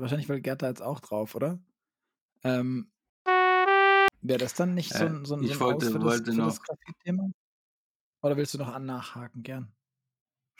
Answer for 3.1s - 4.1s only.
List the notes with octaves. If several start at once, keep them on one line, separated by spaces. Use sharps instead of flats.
F#4
G4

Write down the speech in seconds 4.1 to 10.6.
Wäre das dann nicht so, ein, so, ein, ich so ein wollte, für das, wollte für noch, das thema Oder willst du noch an nachhaken, gern?